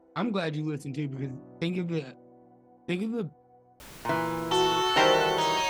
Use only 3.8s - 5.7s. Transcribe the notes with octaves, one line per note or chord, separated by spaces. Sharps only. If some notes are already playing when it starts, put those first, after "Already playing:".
A#2 E3
F#4 A4
D#3 E3 G3 A#4 C5
D#4 C#5